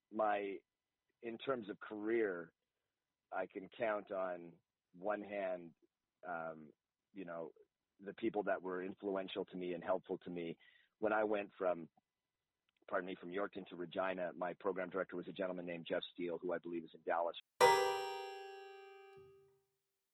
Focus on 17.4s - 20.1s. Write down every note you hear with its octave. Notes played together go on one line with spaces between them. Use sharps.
G4 G#4 A#4 B4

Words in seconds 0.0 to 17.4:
my in terms of career, I can count on one hand, um, you know, the people that were influential to me and helpful to me when I went from pardon me, from Yorkton to Regina. My program director was a gentleman named Jeff Steele, who I believe is in Dallas